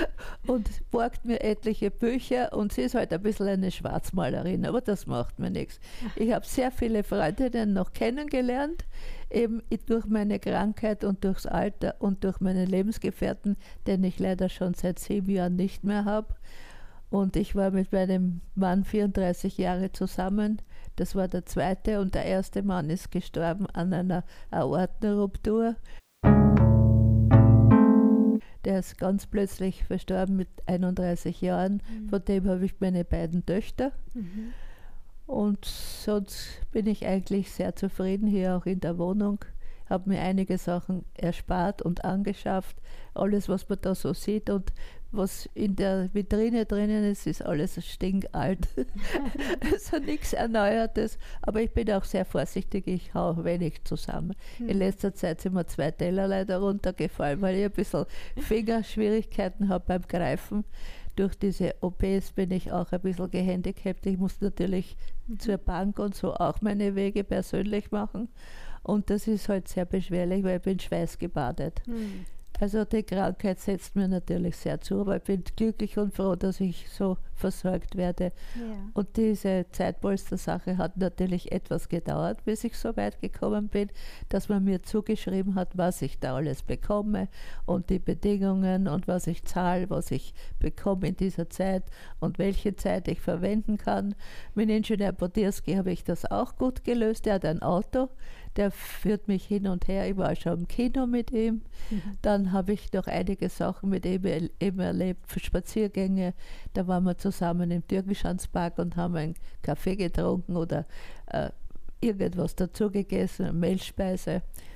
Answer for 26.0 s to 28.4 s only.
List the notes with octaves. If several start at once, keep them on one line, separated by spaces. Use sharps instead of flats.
D1 D2 C#3 G#3
C#2 A2
A#1 A2 C3
G#3 A3 C4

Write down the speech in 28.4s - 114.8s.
Der ist ganz plötzlich verstorben mit 31 Jahren. Von dem habe ich meine beiden Töchter. Und sonst bin ich eigentlich sehr zufrieden hier auch in der Wohnung. Habe mir einige Sachen erspart und angeschafft. Alles, was man da so sieht und was in der Vitrine drinnen ist, ist alles stinkalt. also nichts Erneuertes. Aber ich bin auch sehr vorsichtig, ich hau wenig zusammen. In letzter Zeit sind mir zwei Teller leider runtergefallen, weil ich ein bisschen Fingerschwierigkeiten habe beim Greifen. Durch diese OPs bin ich auch ein bisschen gehandicapt. Ich muss natürlich zur Bank und so auch meine Wege persönlich machen. Und das ist halt sehr beschwerlich, weil ich bin schweißgebadet. Hm. Also die Krankheit setzt mir natürlich sehr zu, aber ich bin glücklich und froh, dass ich so versorgt werde. Ja. Und diese Zeitpolster-Sache hat natürlich etwas gedauert, bis ich so weit gekommen bin, dass man mir zugeschrieben hat, was ich da alles bekomme und die Bedingungen und was ich zahle, was ich bekomme in dieser Zeit und welche Zeit ich verwenden kann. Mit Ingenieur Podierski habe ich das auch gut gelöst. Er hat ein Auto, der führt mich hin und her. Ich war schon im Kino mit ihm. Dann habe ich noch einige Sachen mit ihm eben erlebt, für Spaziergänge. Da waren wir zusammen im Türkenschanzpark und haben einen Kaffee getrunken oder äh, irgendwas dazu gegessen, eine Mehlspeise.